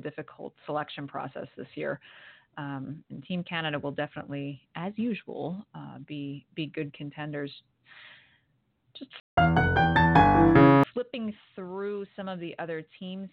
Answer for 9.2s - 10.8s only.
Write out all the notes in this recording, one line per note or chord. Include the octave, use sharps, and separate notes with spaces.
E2 F5 F6
F1 F#5 F#6
E2 G5 G6
E2 A5 A6
G1 G#5 G#6
E3
C#3